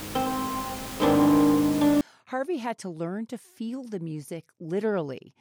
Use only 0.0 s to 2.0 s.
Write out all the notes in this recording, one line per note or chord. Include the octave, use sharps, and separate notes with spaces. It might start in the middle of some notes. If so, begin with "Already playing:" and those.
Already playing: G#2
C4
G#2 D#3 G#3 B3 C4 D4
D4